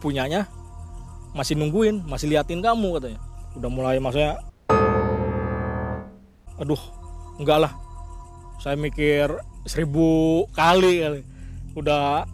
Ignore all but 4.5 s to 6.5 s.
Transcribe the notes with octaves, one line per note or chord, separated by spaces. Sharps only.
D#1 G#1 A4 D#6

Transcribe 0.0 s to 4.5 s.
punyanya masih nungguin masih liatin kamu katanya. Udah mulai maksudnya